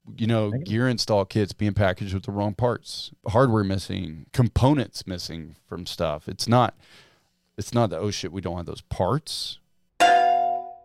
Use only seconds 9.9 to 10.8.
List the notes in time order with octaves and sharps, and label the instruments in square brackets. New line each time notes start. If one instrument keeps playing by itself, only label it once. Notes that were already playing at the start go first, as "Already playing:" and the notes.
[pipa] B2 F5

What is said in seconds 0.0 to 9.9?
You know gear install kits being packaged with the wrong parts hardware missing components missing from stuff. It's not it's not that oh shit we don't have those parts